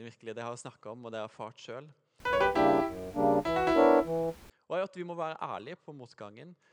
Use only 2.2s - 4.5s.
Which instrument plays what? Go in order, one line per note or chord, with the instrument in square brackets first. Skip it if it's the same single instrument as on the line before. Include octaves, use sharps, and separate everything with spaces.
[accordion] F#2 [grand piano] B4
[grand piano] C#5
G4 B4
[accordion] C#3 G3 A#3 D4 [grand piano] E4 G4
[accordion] F#2
C#3 G3 A#3 D4
[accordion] E3 [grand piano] E4
[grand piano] F#4
E4
[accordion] B3 D4 A#4 C#5
E3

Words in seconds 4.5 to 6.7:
er at vi må være ærlige på motgangen